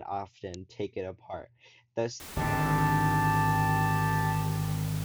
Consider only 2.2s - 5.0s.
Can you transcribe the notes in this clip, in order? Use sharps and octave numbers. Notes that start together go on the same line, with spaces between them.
G#1 G#2 D3 G4 A5